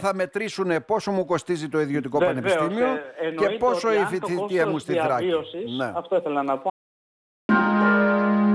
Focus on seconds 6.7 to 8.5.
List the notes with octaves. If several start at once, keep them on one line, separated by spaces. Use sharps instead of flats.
G#3 F4 G5 A#5
A#4 D5 B5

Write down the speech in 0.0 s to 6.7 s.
θα μετρήσουν πόσο μου κοστίζει το ιδιωτικό πανεπιστήμιο ε, και πόσο η φοιτητία μου στη Θράκη. Ναι. Αυτό ήθελα να πω.